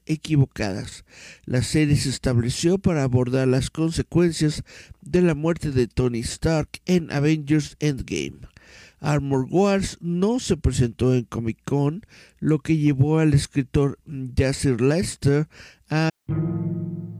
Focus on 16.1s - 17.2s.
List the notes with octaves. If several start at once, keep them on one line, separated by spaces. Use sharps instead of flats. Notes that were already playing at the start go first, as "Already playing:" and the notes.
A2 D#3 F3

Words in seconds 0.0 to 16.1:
equivocadas. La serie se estableció para abordar las consecuencias de la muerte de Tony Stark en Avengers Endgame. Armor Wars no se presentó en Comic Con, lo que llevó al escritor Yasser Lester a